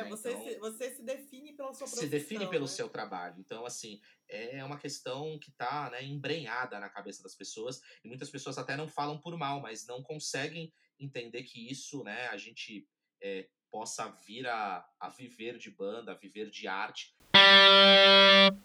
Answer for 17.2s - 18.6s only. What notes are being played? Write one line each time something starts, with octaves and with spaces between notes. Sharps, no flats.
G3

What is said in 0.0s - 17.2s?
É, você, então, se, você se define pela sua profissão. Se define pelo né? seu trabalho. Então, assim, é uma questão que está né, embrenhada na cabeça das pessoas. E muitas pessoas até não falam por mal, mas não conseguem entender que isso, né, a gente é, possa vir a, a viver de banda, a viver de arte.